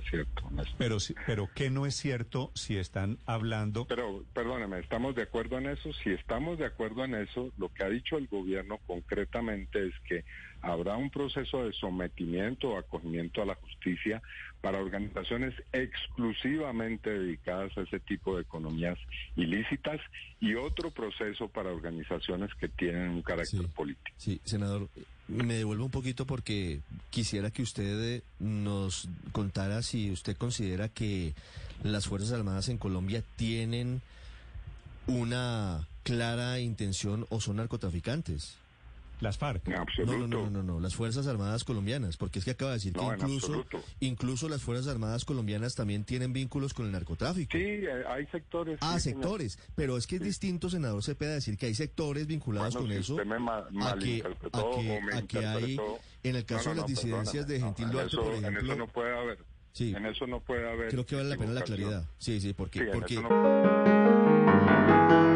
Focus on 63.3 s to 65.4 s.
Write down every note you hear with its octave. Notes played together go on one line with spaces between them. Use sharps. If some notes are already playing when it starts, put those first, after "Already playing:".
Already playing: G#3 A#4
C#4
G#3
G#3
A#3
D#3
G2
G1
E3 G#4
E3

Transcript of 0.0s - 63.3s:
es cierto. Pero, si- pero ¿qué no es cierto si están hablando? Pero, perdóneme, ¿estamos de acuerdo en eso? Si estamos de acuerdo en eso, lo que ha dicho el gobierno concretamente es que habrá un proceso de sometimiento o acogimiento a la justicia para organizaciones exclusivamente dedicadas a ese tipo de economías ilícitas y otro proceso para organizaciones que tienen un carácter Sí. político. Sí, senador, me devuelvo un poquito porque quisiera que usted eh, nos contara si usted considera que las Fuerzas Armadas en Colombia tienen una clara intención o son narcotraficantes. Las FARC. No, no, no, no, no, las Fuerzas Armadas colombianas, porque es que acaba de decir que incluso, incluso las Fuerzas Armadas colombianas también tienen vínculos con el narcotráfico. Sí, eh, hay sectores. Ah, sectores, pero es que es distinto, senador Cepeda, decir que hay sectores vinculados con eso a que, hay, en el caso de las disidencias de. Gentil Duarte, por ejemplo, En eso no puede haber. Sí. En eso no puede haber. creo que vale la pena la claridad. Sí, sí, porque, Sí, porque, no